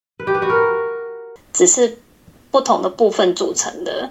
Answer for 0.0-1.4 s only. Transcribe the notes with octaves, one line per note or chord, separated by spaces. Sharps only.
B4
G4
B4
F#4
A#4